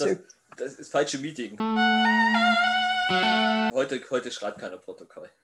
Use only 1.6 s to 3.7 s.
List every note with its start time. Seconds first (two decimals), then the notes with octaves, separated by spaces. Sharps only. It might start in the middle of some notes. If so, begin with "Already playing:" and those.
Already playing: A3
1.77 F#5
2.05 A#5
2.35 F5
2.63 F#5
3.10 F#3
3.23 A3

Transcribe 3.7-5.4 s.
Heute, heute schreibt keiner Protokoll.